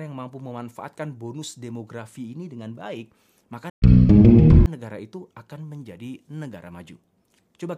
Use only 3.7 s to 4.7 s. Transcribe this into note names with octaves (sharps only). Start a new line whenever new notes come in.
B1
G#2
A#2
D#2
F1